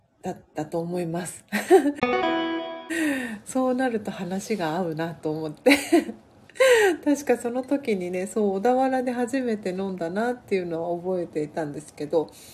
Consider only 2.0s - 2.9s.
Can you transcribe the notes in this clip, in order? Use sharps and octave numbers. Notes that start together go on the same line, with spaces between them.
B3
F#4
E4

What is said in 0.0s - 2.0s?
だったと思います。